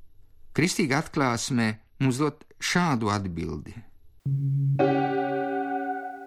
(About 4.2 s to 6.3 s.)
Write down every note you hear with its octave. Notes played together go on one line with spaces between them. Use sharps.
C#3
C#4 G4 F#5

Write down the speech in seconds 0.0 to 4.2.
Kristīga atklāsme mums dod šādu atbildi: